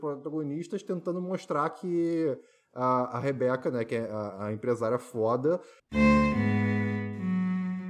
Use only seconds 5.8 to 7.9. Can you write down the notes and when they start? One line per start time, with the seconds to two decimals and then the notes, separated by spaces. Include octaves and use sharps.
5.94 D2 C5
6.36 G#2 B3
7.17 F#3